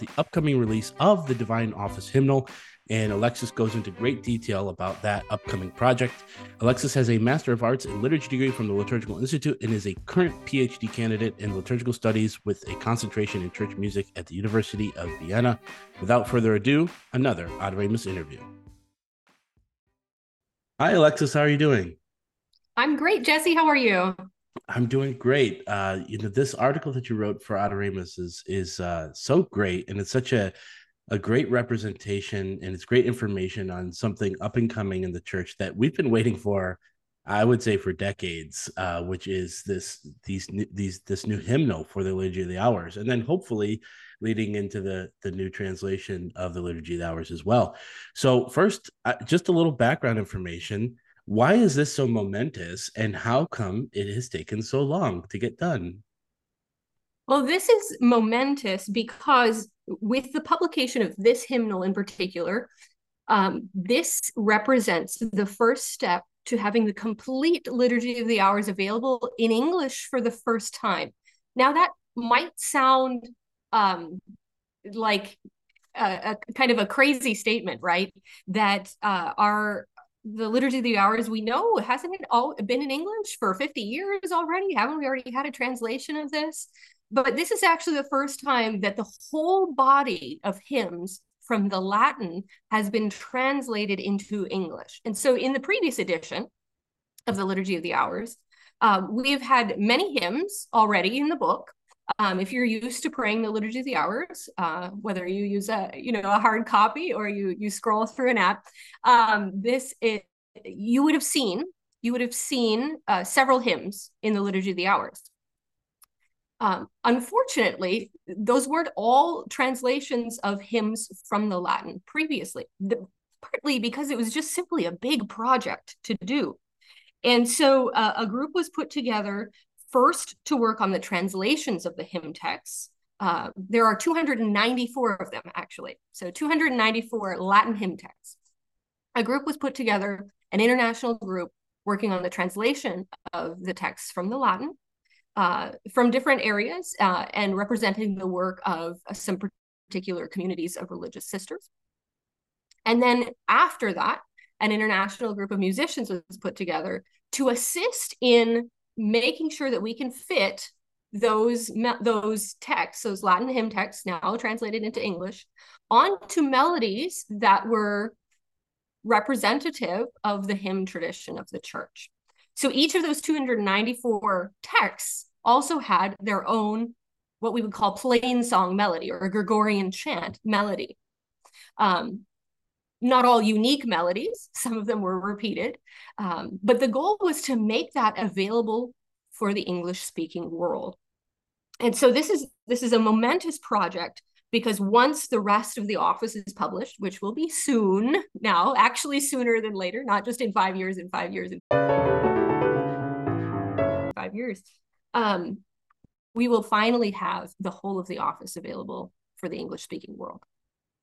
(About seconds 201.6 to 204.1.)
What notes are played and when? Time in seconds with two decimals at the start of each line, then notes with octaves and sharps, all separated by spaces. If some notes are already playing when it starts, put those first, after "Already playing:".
201.71 C#3 B4 D5
201.89 A4 C#5
201.97 E1
202.05 G4 B4
202.23 A3 F#4 A4
202.36 E4 G4
202.49 D3 F#4 A4
202.61 G4 B4
202.75 C#3
203.01 C#3
203.27 A1
203.52 G2
203.78 F#1 C#5 E5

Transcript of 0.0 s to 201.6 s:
the upcoming release of the Divine Office Hymnal and Alexis goes into great detail about that upcoming project. Alexis has a Master of Arts in Liturgy degree from the Liturgical Institute and is a current PhD candidate in liturgical studies with a concentration in church music at the University of Vienna. Without further ado, another Adoremus interview. Hi, Alexis. How are you doing? I'm great, Jesse. How are you? I'm doing great. Uh, you know, this article that you wrote for Adoremus is is uh, so great, and it's such a a great representation and it's great information on something up and coming in the church that we've been waiting for i would say for decades uh, which is this these these this new hymnal for the liturgy of the hours and then hopefully leading into the the new translation of the liturgy of the hours as well. So first uh, just a little background information. Why is this so momentous and how come it has taken so long to get done? Well, this is momentous because with the publication of this hymnal in particular, um, this represents the first step to having the complete Liturgy of the Hours available in English for the first time. Now, that might sound um, like a, a, kind of a crazy statement, right? That uh, our the liturgy of the hours we know hasn't it all been in english for 50 years already haven't we already had a translation of this but this is actually the first time that the whole body of hymns from the Latin has been translated into English. And so in the previous edition of the Liturgy of the Hours, uh, we've had many hymns already in the book. Um, if you're used to praying the Liturgy of the Hours, uh, whether you use a you know a hard copy or you you scroll through an app, um, this is, you would have seen you would have seen uh, several hymns in the Liturgy of the Hours. Um, unfortunately, those weren't all translations of hymns from the Latin previously, the, partly because it was just simply a big project to do. And so uh, a group was put together first to work on the translations of the hymn texts. Uh, there are 294 of them, actually. So 294 Latin hymn texts. A group was put together, an international group working on the translation of the texts from the Latin uh, from different areas uh, and representing the work of uh, some particular communities of religious sisters. And then after that, an international group of musicians was put together to assist in making sure that we can fit those those texts, those Latin hymn texts now translated into English, onto melodies that were representative of the hymn tradition of the church. So each of those 294 texts also had their own, what we would call plain song melody or a Gregorian chant melody. Um, not all unique melodies, some of them were repeated, um, but the goal was to make that available for the English speaking world. And so this is this is a momentous project because once the rest of the office is published, which will be soon now, actually sooner than later, not just in five years, in five years, in